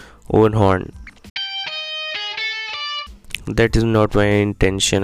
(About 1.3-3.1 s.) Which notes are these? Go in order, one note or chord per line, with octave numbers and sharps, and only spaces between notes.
G5
D#5
G#4
A4
D5